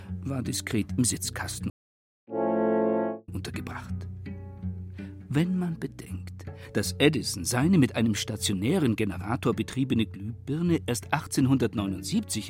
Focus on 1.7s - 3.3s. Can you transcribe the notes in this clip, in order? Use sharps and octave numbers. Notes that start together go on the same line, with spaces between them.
A2 F3 A3 C#4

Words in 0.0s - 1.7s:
war diskret im Sitzkasten